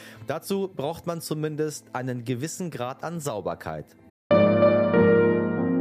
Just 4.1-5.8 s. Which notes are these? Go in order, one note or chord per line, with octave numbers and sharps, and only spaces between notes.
G#2 F3 A#3 D5
D5
G#2 F3 A#3 A#4
F3 C4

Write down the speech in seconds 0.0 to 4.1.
Dazu braucht man zumindest einen gewissen Grad an Sauberkeit.